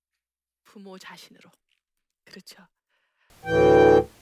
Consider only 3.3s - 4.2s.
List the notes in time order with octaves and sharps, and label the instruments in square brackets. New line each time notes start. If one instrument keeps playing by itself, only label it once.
[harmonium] D2 A2 E3 G5